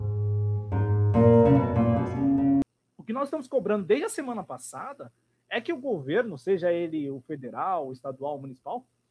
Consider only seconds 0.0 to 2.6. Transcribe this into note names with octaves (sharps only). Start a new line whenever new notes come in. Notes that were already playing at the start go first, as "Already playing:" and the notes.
Already playing: G#2
G#2
A#2
C#3
B2
A#2
B2
C#3
C#3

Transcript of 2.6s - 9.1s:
O que nós estamos cobrando desde a semana passada é que o governo, seja ele o federal, o estadual, o municipal,